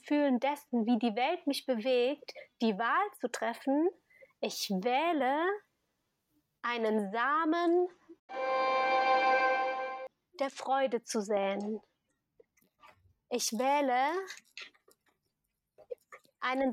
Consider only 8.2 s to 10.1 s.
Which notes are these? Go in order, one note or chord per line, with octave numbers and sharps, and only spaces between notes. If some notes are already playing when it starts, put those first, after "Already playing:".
C5 G5